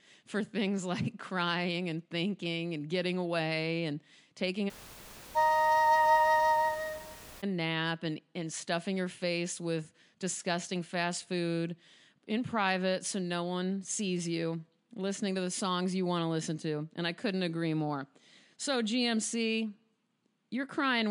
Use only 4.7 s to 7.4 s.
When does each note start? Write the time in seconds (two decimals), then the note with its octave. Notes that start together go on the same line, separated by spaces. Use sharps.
5.35 D#5 A#5